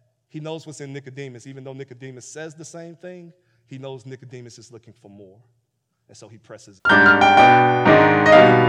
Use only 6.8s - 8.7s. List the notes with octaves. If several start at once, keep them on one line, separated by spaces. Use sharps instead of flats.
F6
G#2 G3 D4 G6
F6
G5
B2 B3 D4 G5
G#2 D#3 G#3 D4
D#5
B2 G3 B3 D#4 F5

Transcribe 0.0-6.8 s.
he knows what's in Nicodemus. Even though Nicodemus says the same thing, he knows Nicodemus is looking for more. And so he presses